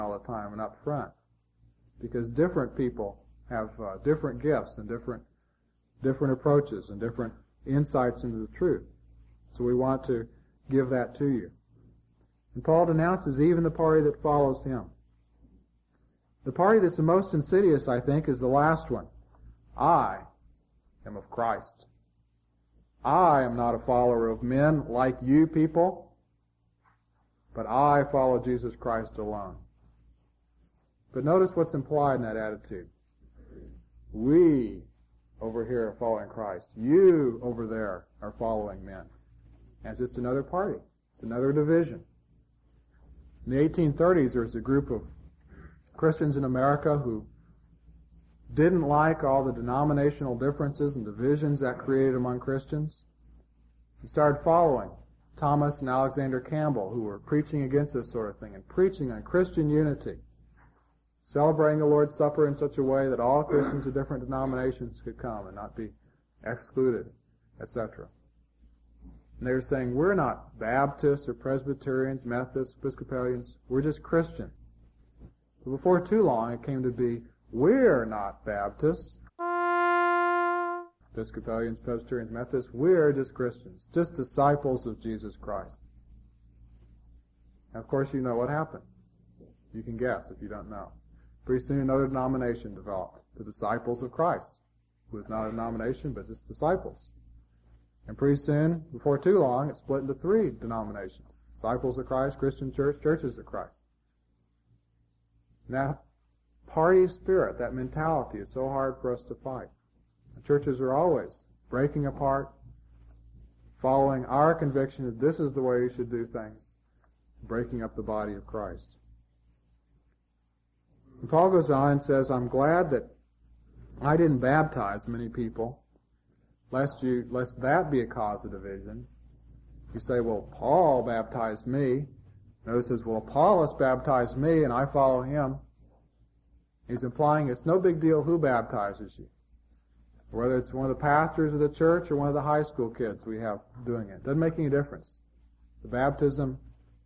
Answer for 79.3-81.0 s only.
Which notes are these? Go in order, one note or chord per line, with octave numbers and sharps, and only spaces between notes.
F4